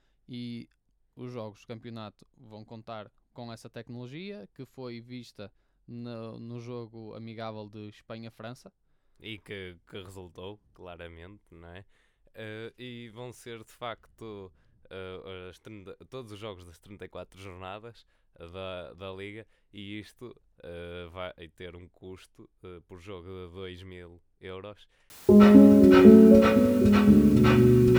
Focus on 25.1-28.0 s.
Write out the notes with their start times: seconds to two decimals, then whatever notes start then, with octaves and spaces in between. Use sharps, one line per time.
25.29 G#3
25.54 C#4
25.80 F#3
26.05 A3
26.31 C#5
26.56 B3
26.81 G#3
27.07 D2
27.32 B2
27.57 B2
27.83 F#3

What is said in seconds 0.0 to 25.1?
E os jogos de campeonato vão contar com essa tecnologia que foi vista no, no jogo amigável de Espanha-França. E que, que, resultou, claramente, não é? Uh, e vão ser de facto uh, 30, todos os jogos das 34 jornadas da, da Liga e isto uh, vai ter um custo uh, por jogo de 2 mil euros.